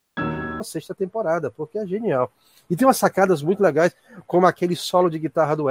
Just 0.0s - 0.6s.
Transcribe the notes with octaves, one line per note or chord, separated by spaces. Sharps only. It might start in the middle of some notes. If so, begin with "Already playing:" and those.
D#2 D#3 F#3 E6 G#6